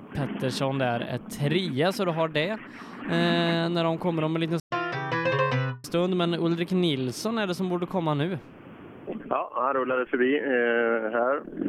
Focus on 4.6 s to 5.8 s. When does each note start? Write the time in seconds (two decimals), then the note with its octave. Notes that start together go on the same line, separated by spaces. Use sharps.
4.72 E3 F4
4.92 C#3 G4
5.12 E3 B4
5.25 C5
5.32 C#3
5.39 C5
5.51 C3 B4